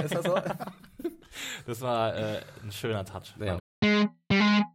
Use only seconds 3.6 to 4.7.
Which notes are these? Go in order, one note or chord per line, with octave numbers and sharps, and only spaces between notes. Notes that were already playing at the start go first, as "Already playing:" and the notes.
G#3
G3
G#3